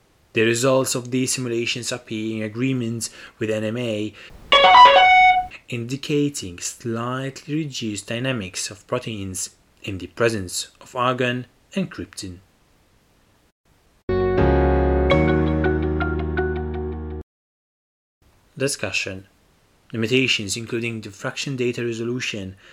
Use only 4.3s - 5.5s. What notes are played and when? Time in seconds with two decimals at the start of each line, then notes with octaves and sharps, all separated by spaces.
4.53 C#5
4.64 F#5
4.75 B5
4.85 C#5
4.96 F#5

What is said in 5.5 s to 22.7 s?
indicating slightly reduced dynamics of proteins in the presence of argon and krypton. Discussion Limitations including diffraction data resolution,